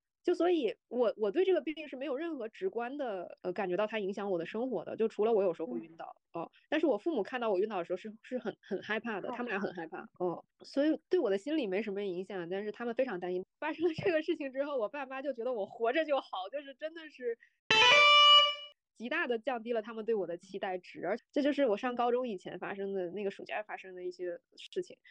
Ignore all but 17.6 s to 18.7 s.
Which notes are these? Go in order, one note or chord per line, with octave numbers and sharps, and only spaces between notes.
A4
B4
D5